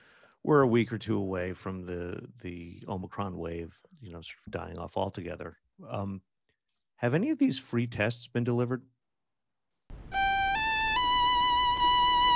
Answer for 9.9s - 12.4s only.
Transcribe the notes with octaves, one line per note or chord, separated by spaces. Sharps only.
G5
A5
B5
B5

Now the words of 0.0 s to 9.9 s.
we're a week or two away from the the Omicron wave, you know, sort of dying off altogether. Um, have any of these free tests been delivered?